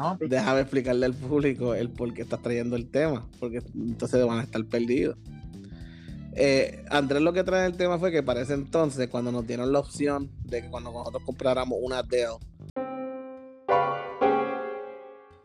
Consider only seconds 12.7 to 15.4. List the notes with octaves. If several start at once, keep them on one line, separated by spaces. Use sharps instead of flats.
C4
G4 B4 D5 F5 B5 C#6
C#4 G4 G#4 C5 F#5 G5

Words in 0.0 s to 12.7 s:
déjame explicarle al público el por qué estás trayendo el tema, porque entonces van a estar perdidos. Eh, Andrés lo que trae el tema fue que para ese entonces, cuando nos dieron la opción de que cuando nosotros compráramos una Dell